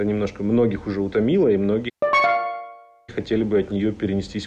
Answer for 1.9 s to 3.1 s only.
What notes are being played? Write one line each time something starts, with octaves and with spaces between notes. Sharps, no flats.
D5
C#6
F5